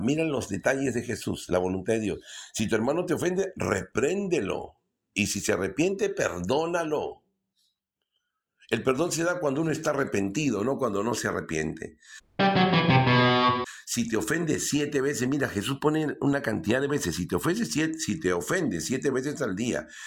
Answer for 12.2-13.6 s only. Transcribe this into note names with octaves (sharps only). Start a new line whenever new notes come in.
G3
F#3
E3
C3
B2